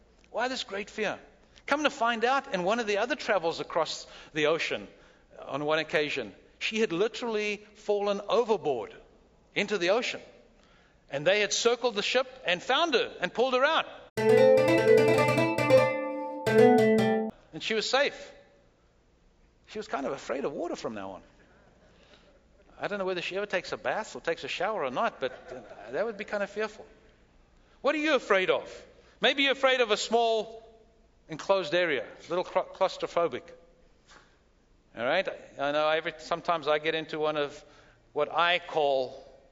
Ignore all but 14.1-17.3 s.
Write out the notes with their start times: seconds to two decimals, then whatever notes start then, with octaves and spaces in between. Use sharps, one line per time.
14.17 A3
14.29 B3
14.37 C4
14.57 D4
14.68 E4
14.78 A3
14.88 B3
14.98 D4
15.08 E4
15.14 C4
15.18 D4
15.28 D4
15.37 E4
15.58 D4
15.70 C4
15.77 D4
16.47 A3
16.58 B3
16.78 A3
16.98 G3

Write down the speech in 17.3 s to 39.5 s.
and she was safe. She was kind of afraid of water from now on. I don't know whether she ever takes a bath or takes a shower or not, but uh, that would be kind of fearful. What are you afraid of? Maybe you're afraid of a small enclosed area, a little claustrophobic. All right? I know every, sometimes I get into one of what I call,